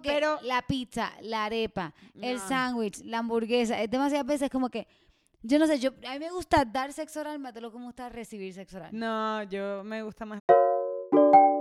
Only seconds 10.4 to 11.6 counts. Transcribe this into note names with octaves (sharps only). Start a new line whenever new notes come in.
F#4 A#4 C#5 F5
D4 F#4 A4 D5
G5